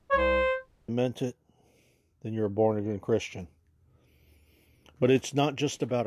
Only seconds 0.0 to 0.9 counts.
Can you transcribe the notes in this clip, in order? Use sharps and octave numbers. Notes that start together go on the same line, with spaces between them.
C#5
C2 C5